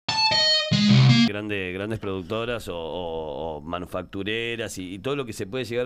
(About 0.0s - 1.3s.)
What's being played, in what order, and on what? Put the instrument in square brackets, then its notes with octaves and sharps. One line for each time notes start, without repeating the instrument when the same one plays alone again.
[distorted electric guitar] A5
D#5
G#3
C2
A#3